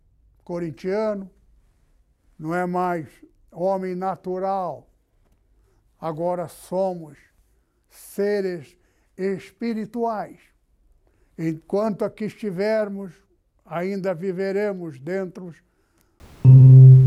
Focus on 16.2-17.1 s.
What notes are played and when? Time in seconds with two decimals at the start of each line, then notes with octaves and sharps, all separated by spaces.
16.45 C3